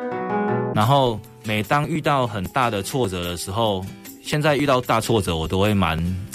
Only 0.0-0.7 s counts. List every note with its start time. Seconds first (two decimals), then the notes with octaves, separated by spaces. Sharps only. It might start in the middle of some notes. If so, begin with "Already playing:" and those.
Already playing: B3 D#4
0.11 F#3
0.30 G#3
0.48 B2